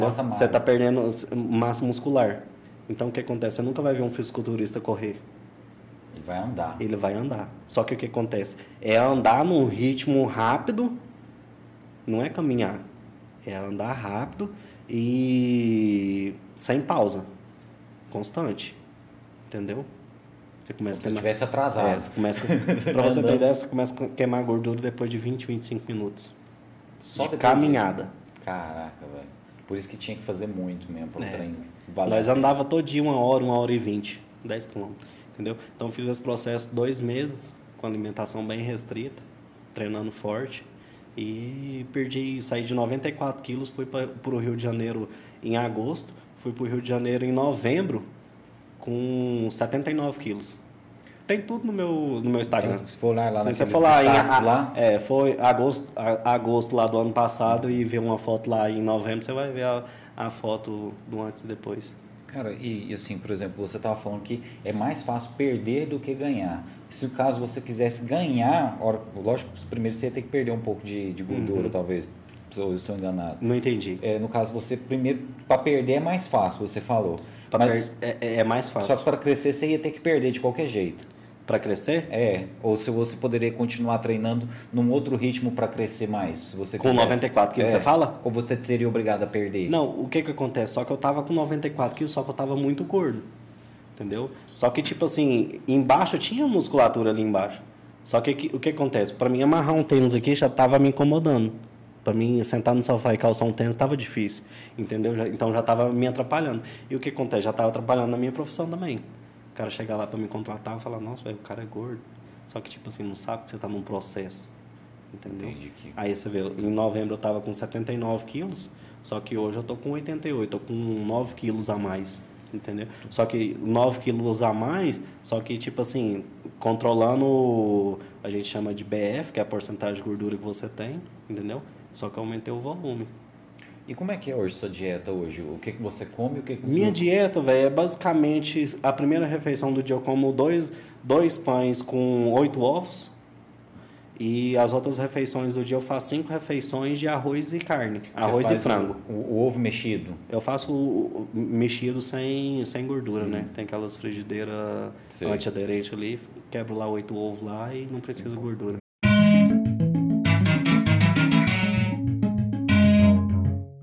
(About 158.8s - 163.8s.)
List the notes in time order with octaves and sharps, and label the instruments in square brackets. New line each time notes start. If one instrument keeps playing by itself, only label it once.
[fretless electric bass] A2 [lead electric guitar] G#3
[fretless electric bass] E3
C#4
A3
A2
E3
C#4
A3
[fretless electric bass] G#2 [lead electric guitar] E3
[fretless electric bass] F#3
[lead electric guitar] D#3
[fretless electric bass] C#4
[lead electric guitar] E3
[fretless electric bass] A3
[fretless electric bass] G#2 [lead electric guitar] D#3
[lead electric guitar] E3 [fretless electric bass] F#3
[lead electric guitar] D#3 [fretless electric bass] C#4
[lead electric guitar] E3 [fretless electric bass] A3
[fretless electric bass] A2 [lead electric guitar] F#3
[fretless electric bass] G#3
A2
C#4
A2
G#3
A2
C#4
[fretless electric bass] F#2 [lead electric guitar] G#3
[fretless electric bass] C#3
F#2
G#3
F#2
C#3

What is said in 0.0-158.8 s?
massa magra. Você está perdendo massa muscular. Então o que acontece? Você nunca vai ver um fisiculturista correr. Ele vai andar. Ele vai andar. Só que o que acontece? É andar num ritmo rápido, não é caminhar. É andar rápido e sem pausa. Constante. Entendeu? Você começa Como se tivesse atrasado. É, você começa. Pra você ter ideia, você começa a queimar gordura depois de 20, 25 minutos. Só de caminhada. disso. Caraca, velho. Por isso que tinha que fazer muito mesmo para o É. Nós a andava todo dia uma hora, uma hora e vinte, 10 quilômetros, entendeu? Então fiz esse processo dois meses, com alimentação bem restrita, treinando forte. E perdi, saí de 94 quilos, fui para o Rio de Janeiro em agosto, fui para o Rio de Janeiro em novembro com 79 quilos. Tem tudo no meu, no meu Instagram. Então, se for olhar lá Se você for lá, em, a- lá, é, foi agosto, a- agosto lá do ano passado e ver uma foto lá em novembro, você vai ver a, a foto do antes e depois. Cara, e, e assim, por exemplo, você estava falando que é mais fácil perder do que ganhar. Se o caso você quisesse ganhar, ora, lógico, primeiro você ia ter que perder um pouco de, de gordura, Uhum. talvez. Eu estou enganado. Não entendi. É, no caso, você primeiro, para perder é mais fácil, você falou. Mas é, é- é mais fácil. só que para crescer você ia ter que perder de qualquer jeito. Pra crescer? É, ou se você poderia continuar treinando num outro ritmo para crescer mais, se você Com quisesse. 94 quilos, É. você fala? Ou você seria obrigado a perder? Não, o que que acontece? Só que eu tava com 94 quilos, só que eu tava muito gordo. Entendeu? Só que, tipo assim, embaixo tinha musculatura ali embaixo. Só que o que acontece? Pra mim amarrar um tênis aqui já tava me incomodando. Pra mim sentar no sofá e calçar um tênis tava difícil. Entendeu? Já- então já tava me atrapalhando. E o que acontece? Já tava atrapalhando na minha profissão também. O cara chegar lá pra me contratar e falar, nossa, velho, o cara é gordo. Só que, tipo assim, não sabe que você tá num processo. Entendeu? Entendi que- Aí você vê, em novembro eu tava com 79 quilos, só que hoje eu tô com 88, tô com 9 quilos a mais, entendeu? Só que 9 quilos a mais, só que tipo assim, controlando, a gente chama de BF, que é a porcentagem de gordura que você tem, entendeu? Só que eu aumentei o volume. E como é que é hoje sua dieta hoje? O que, que você come e o que que Minha dieta, velho, é basicamente a primeira refeição do dia eu como dois, dois pães com oito ovos. E as outras refeições do dia eu faço cinco refeições de arroz e carne. Você Arroz e frango. O, o ovo mexido. Eu faço o- o mexido sem, sem gordura, né? Tem aquelas frigideiras Sei. antiaderentes ali, quebro lá oito ovos lá e não precisa de gordura.